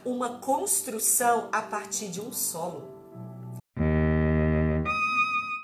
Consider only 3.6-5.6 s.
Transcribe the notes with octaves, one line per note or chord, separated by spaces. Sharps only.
D#2
D#6